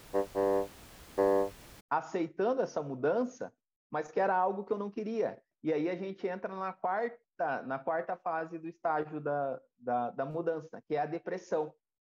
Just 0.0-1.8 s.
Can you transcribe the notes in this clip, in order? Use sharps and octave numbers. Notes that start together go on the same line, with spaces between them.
G2
G2
G2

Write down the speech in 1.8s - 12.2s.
aceitando essa mudança, mas que era algo que eu não queria. E aí a gente entra na quarta, na quarta fase do estágio da, da, da mudança, que é a depressão.